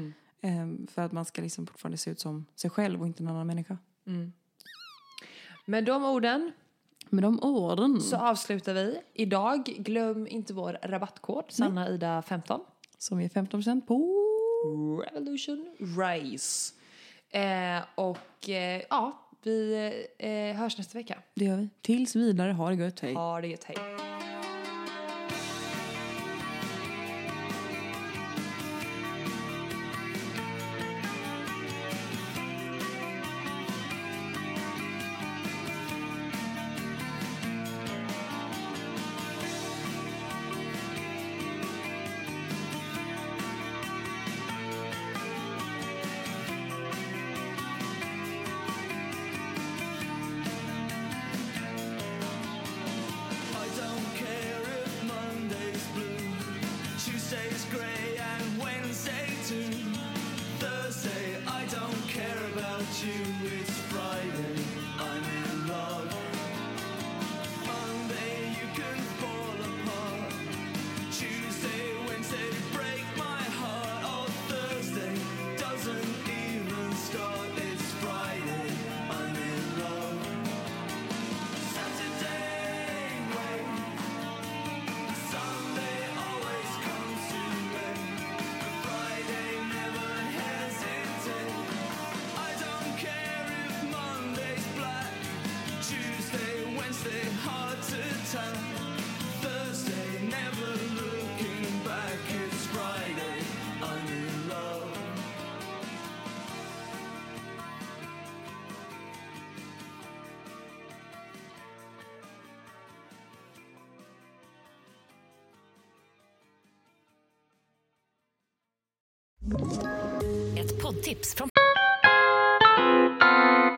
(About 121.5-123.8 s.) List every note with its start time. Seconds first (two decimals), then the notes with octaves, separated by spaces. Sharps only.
121.57 C#5
121.76 G5
122.04 G#4 C5 F5 G#5
122.61 A4 E6
122.77 C4 F4 G#4 B4
123.21 B3 C4 F4 A4 F6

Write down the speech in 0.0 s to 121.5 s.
Ehm, för att man ska liksom fortfarande se ut som sig själv och inte en annan människa. Med de orden Med de orden så avslutar vi. Idag, glöm inte vår rabattkod, Sanna Ida 15. som är 15% på... Revolution Race. Eh, och eh, ja, vi eh, hörs nästa vecka. Det gör vi. Tills vidare, ha det gött, hej. Ha det gött, hej.